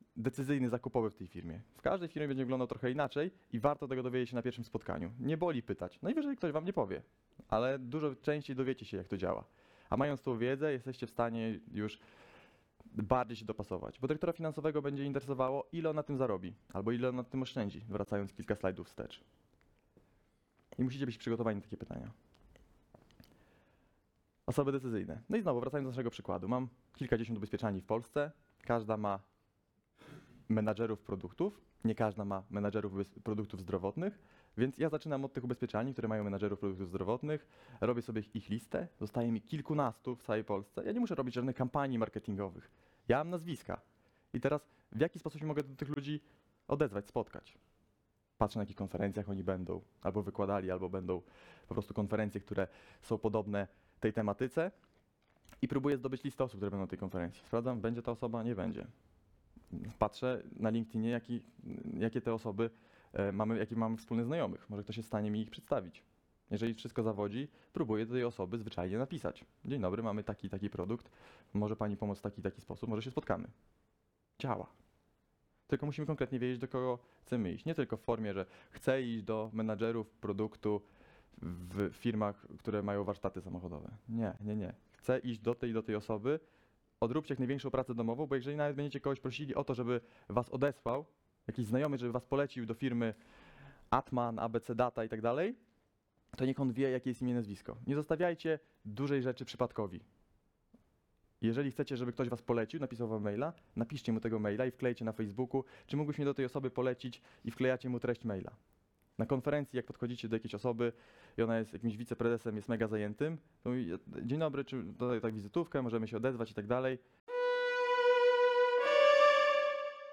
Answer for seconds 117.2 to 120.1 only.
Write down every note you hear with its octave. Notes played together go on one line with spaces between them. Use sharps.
B4
C#5 D5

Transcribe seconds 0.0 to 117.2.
decyzyjny zakupowy w tej firmie? W każdej firmie będzie wyglądał trochę inaczej i warto tego dowiedzieć się na pierwszym spotkaniu. Nie boli pytać. Najwyżej ktoś wam nie powie, ale dużo częściej dowiecie się, jak to działa. A mając tą wiedzę, jesteście w stanie już bardziej się dopasować. Bo dyrektora finansowego będzie interesowało, ile on na tym zarobi, albo ile on na tym oszczędzi, wracając kilka slajdów wstecz. I musicie być przygotowani na takie pytania. Osoby decyzyjne. No i znowu, wracając do naszego przykładu. Mam kilkadziesiąt ubezpieczalni w Polsce. Każda ma menadżerów produktów. Nie każda ma menadżerów produktów zdrowotnych. Więc ja zaczynam od tych ubezpieczalni, które mają menadżerów produktów zdrowotnych. Robię sobie ich listę. Zostaje mi kilkunastu w całej Polsce. Ja nie muszę robić żadnych kampanii marketingowych. Ja mam nazwiska. I teraz w jaki sposób się mogę do tych ludzi odezwać, spotkać? Patrzę na jakich konferencjach oni będą, albo wykładali, albo będą po prostu konferencje, które są podobne tej tematyce i próbuję zdobyć listę osób, które będą na tej konferencji. Sprawdzam, będzie ta osoba, nie będzie. Patrzę na LinkedInie, jaki, jakie te osoby e, mamy, jakie mamy wspólnych znajomych. Może ktoś jest w stanie mi ich przedstawić. Jeżeli wszystko zawodzi, próbuję do tej osoby zwyczajnie napisać. Dzień dobry, mamy taki taki produkt, może pani pomóc w taki taki sposób, może się spotkamy. Działa. Tylko musimy konkretnie wiedzieć, do kogo chcemy iść. Nie tylko w formie, że chcę iść do menadżerów produktu w firmach, które mają warsztaty samochodowe. Nie, nie, nie. Chcę iść do tej do tej osoby. Odróbcie jak największą pracę domową, bo jeżeli nawet będziecie kogoś prosili o to, żeby was odesłał, jakiś znajomy, żeby was polecił do firmy Atman, ABC Data i tak dalej, to niech on wie, jakie jest imię nazwisko. Nie zostawiajcie dużej rzeczy przypadkowi. Jeżeli chcecie, żeby ktoś was polecił, napisał wam maila, napiszcie mu tego maila i wklejcie na Facebooku, czy mógłbyś mnie do tej osoby polecić i wklejacie mu treść maila. Na konferencji, jak podchodzicie do jakiejś osoby i ona jest jakimś wiceprezesem, jest mega zajętym, to mówi, dzień dobry, czy tutaj tak wizytówkę, możemy się odezwać i tak dalej.